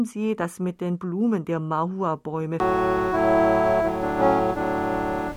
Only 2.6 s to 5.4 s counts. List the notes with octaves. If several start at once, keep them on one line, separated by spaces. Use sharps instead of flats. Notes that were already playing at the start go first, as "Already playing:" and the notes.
Already playing: A2 F#3 F#4
A2 F#3 E4
A2 F#3
D4
C#4
A2 F#3 D4